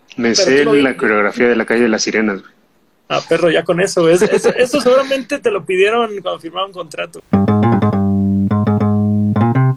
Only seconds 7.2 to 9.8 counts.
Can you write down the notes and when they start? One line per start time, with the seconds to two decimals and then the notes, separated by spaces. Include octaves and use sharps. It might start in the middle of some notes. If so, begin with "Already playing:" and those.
7.33 G2
7.48 G#2
7.63 A#2
7.72 G2
7.82 G#2
7.93 G2
8.51 G#2
8.67 G#2
8.80 G#2
9.36 G#2
9.41 A#2
9.55 C3